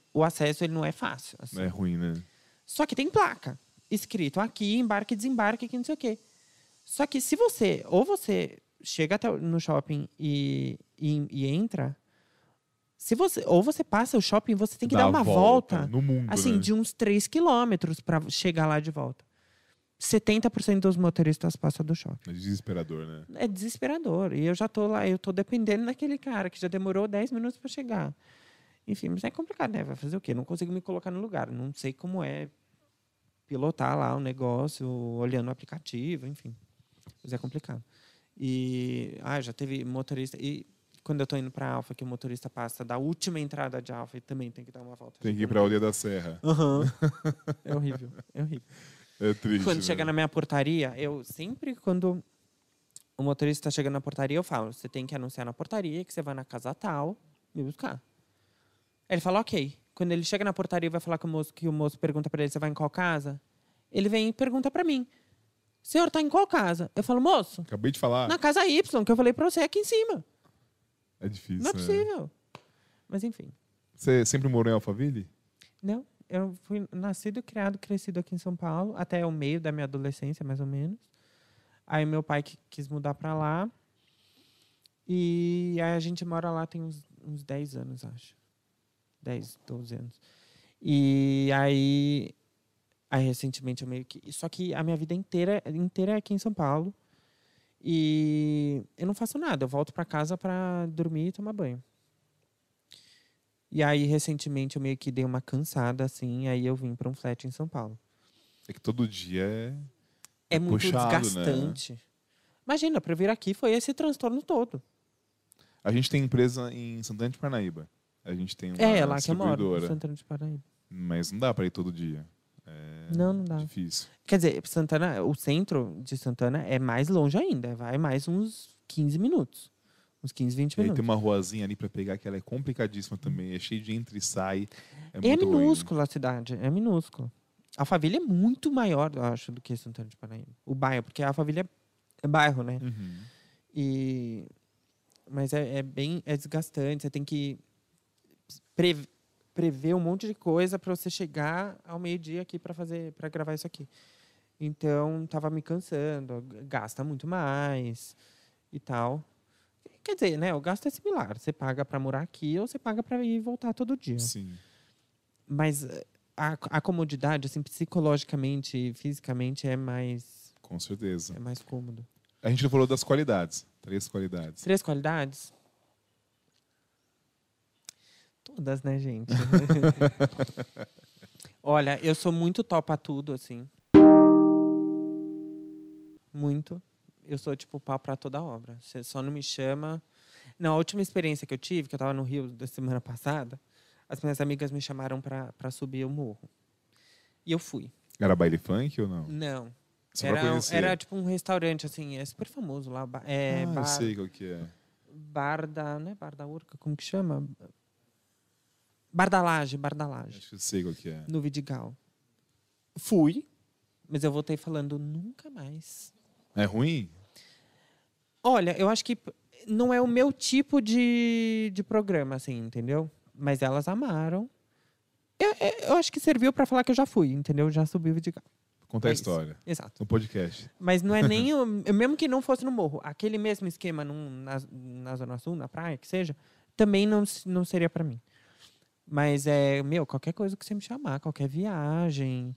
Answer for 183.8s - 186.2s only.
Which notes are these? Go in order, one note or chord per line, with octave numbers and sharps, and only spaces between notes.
D#4 G4